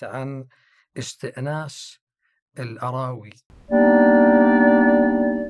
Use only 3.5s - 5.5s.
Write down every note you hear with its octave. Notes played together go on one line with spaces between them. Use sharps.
G3 A#3 B3 D4 D#4 D5